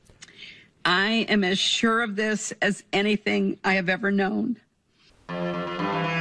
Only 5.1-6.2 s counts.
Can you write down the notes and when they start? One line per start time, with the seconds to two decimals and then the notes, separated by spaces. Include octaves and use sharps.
5.29 F2
5.54 F2
5.67 F2
5.79 G2
5.92 E3
6.04 E3